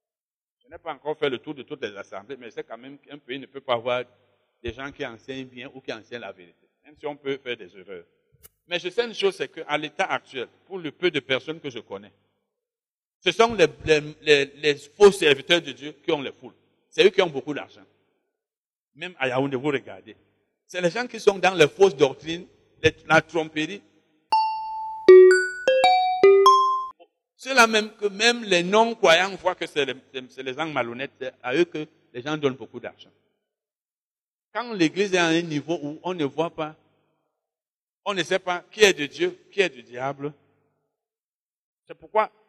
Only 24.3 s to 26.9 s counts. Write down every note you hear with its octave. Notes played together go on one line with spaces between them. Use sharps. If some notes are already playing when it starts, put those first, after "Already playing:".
A5
F#4
F#6
C5
F#5
G4
C6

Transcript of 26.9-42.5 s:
c'est là même que même les non-croyants voient que c'est les, gens malhonnêtes, c'est à eux que les gens donnent beaucoup d'argent. Quand l'église est à un niveau où on ne voit pas, on ne sait pas qui est de Dieu, qui est du diable, c'est pourquoi